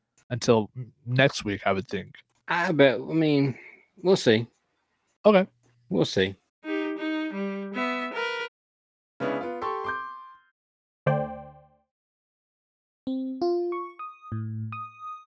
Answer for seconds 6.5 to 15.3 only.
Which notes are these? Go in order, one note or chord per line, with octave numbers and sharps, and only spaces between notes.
D#4 G4
D#4
G3
B3 E5
A#4 B4
C#3 G#3 B3 C#4 D4 E4
B3 F4
G4 A4 C6 C#6
C6 D6 G6
D2 D3 A3 C5 D5 G5
C4
F4
C#6
D#6
A2
D#6